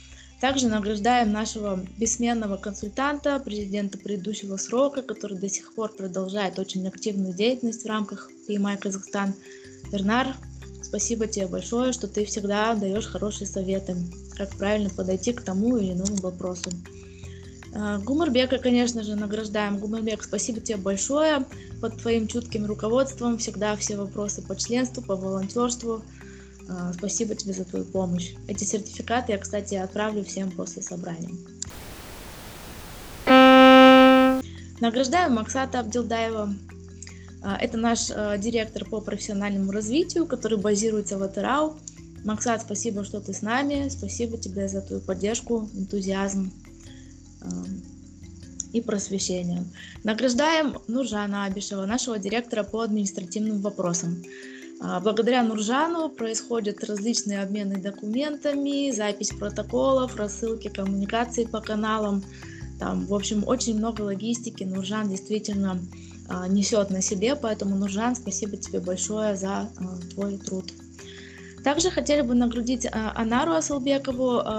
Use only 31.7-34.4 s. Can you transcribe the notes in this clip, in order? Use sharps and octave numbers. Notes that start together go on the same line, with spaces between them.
C4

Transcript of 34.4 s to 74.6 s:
Награждаем Максата Абдилдаева. А, это наш директор по профессиональному развитию, который базируется в Атырау. Максат, спасибо, что ты с нами. Спасибо тебе за твою поддержку, энтузиазм и просвещением. Награждаем Нуржана Абишева, нашего директора по административным вопросам. А, благодаря Нуржану происходят различные обмены документами, запись протоколов, рассылки коммуникаций по каналам. Там, в общем, очень много логистики Нуржан действительно а, несет на себе, поэтому, Нуржан, спасибо тебе большое за а, твой труд. Также хотели бы нагрудить Анару Асалбекову